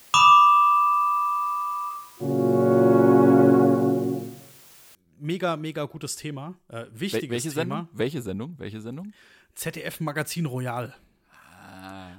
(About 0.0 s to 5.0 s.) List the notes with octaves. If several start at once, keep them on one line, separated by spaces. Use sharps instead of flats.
B5 D6 D#6 E7
A#2 C#3 F#3 C#4 F4 F#4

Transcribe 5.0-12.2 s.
mega, mega gutes Thema. Äh, wichtiges welche Thema. Sendung? Welche Sendung? Welche Sendung? ZDF Magazin Royal. Ah.